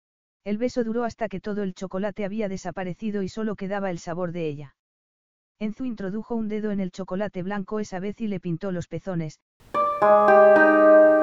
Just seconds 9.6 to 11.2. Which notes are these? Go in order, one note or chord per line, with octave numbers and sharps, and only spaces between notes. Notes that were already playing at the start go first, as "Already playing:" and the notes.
D5
G#3
G4
D#4